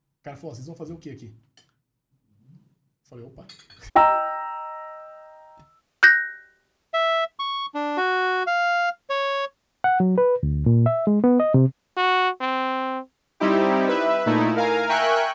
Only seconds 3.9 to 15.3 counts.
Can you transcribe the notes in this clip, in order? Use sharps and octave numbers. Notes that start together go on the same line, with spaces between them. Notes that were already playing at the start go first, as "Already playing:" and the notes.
D#5 G5 A#5 E6
F#6 G6 A#6
E5
C#6
D4
F#4
F5
C#5
F#5
F#3
B4
D2
A#2
E5
G#3
B3
D#5
C3
F#4
C4
G3 C4 D#4 E4 G4
B4 E5
A#2 A3 D#4 E4
A#4 F5 G#5 A#5
A#4 E5 G5 G#5 C#6 F#6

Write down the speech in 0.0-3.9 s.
o cara falou, vocês vão fazer o que aqui? Falei, opa.